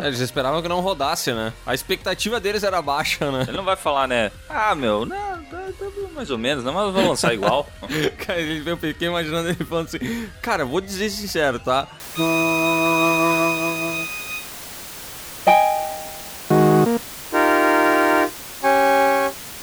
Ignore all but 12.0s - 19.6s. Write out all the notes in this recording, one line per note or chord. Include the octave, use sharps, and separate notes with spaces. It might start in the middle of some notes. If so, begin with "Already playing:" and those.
E3 D#6
D#5 G5 G#5
D#3 G#3 F#4
A#3
D#4 F4 G4 A#4
C#4 G4 G#5 C#6